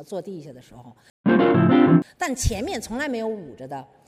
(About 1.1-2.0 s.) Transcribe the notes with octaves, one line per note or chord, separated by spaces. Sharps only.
G3 A#3 C#4 F4 A#4 C5
C#4 F4 F#4 A#4 F5
A2 C#3 F3 E4
C4 D4 F4 G4
D3 E3 F3 C4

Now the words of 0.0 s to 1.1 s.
坐地下的时候，